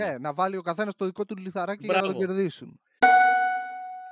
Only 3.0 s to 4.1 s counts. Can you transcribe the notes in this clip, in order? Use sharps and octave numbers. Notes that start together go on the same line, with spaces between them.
F#5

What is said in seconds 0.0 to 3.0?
Ναι, να βάλει ο καθένας το δικό του λιθαράκι για να το κερδίσουν.